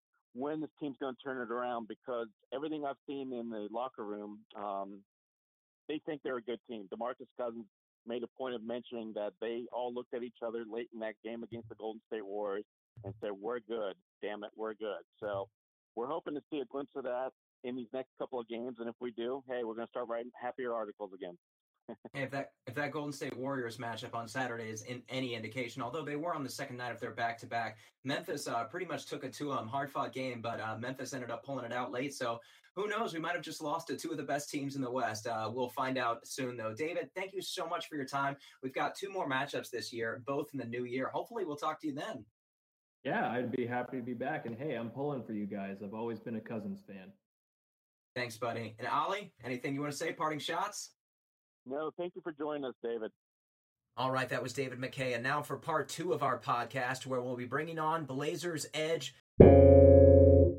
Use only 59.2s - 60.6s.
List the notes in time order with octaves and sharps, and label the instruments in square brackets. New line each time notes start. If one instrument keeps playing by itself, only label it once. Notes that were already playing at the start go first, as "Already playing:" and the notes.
[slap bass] F2 C#3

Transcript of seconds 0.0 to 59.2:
when this team's going to turn it around because everything I've seen in the locker room, um, they think they're a good team. DeMarcus Cousins made a point of mentioning that they all looked at each other late in that game against the Golden State Warriors and said, "We're good. Damn it, we're good." So we're hoping to see a glimpse of that in these next couple of games, and if we do, hey, we're going to start writing happier articles again if that if that Golden State Warriors matchup on Saturday is in any indication, although they were on the second night of their back to back, Memphis uh, pretty much took it to them. Hard fought game, but uh, Memphis ended up pulling it out late. So who knows? We might have just lost to two of the best teams in the West. Uh, we'll find out soon, though. David, thank you so much for your time. We've got two more matchups this year, both in the new year. Hopefully, we'll talk to you then. Yeah, I'd be happy to be back. And hey, I'm pulling for you guys. I've always been a Cousins fan. Thanks, buddy. And Ollie, anything you want to say? Parting shots? No, thank you for joining us, David. All right, that was David Mackay. And now for part two of our podcast, where we'll be bringing on Blazers Edge,